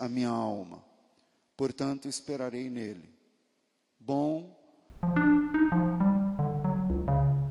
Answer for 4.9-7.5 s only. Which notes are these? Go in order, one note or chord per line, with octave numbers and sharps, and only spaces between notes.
F3
D4
D#4
F3
G3
D3
F#3
C#2
C#3